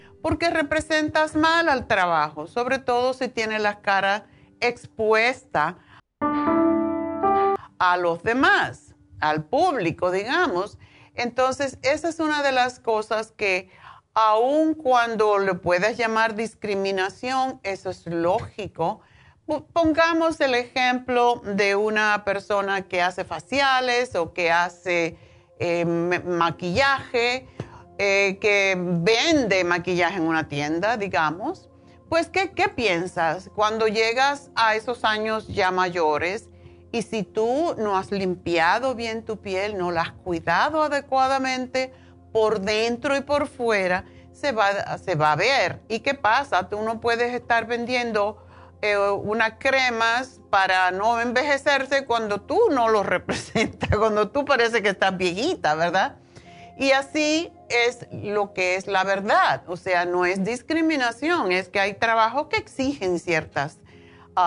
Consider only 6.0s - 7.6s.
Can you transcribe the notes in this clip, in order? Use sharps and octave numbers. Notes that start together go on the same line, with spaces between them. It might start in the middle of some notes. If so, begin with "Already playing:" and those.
D4
E4
G4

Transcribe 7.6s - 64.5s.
a los demás, al público, digamos. Entonces, esa es una de las cosas que, aun cuando le puedas llamar discriminación, eso es lógico. Pongamos el ejemplo de una persona que hace faciales o que hace eh, maquillaje, eh, que vende maquillaje en una tienda, digamos. Pues, ¿qué, ¿qué piensas cuando llegas a esos años ya mayores? Y si tú no has limpiado bien tu piel, no la has cuidado adecuadamente por dentro y por fuera, se va, se va a ver. ¿Y qué pasa? Tú no puedes estar vendiendo eh, unas cremas para no envejecerse cuando tú no lo representas, cuando tú parece que estás viejita, ¿verdad? Y así es lo que es la verdad, o sea, no es discriminación, es que hay trabajos que exigen ciertas,